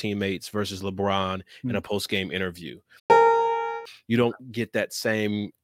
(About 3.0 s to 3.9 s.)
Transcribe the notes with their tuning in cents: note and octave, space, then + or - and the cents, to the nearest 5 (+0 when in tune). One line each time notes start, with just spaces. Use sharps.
A#4 -25 G#5 +0